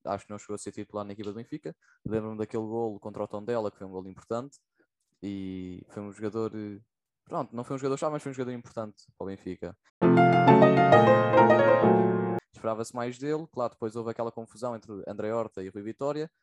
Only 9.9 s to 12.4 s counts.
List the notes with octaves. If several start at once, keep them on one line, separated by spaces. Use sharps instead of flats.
C3 F3 A3
F5
F5
C#3 F#3 A3 A5
D#5
F5
A#2 A3 D#5
C5
C5
A#2 A3 A#4
D#5
C#5
C5
A#2 F#3 A3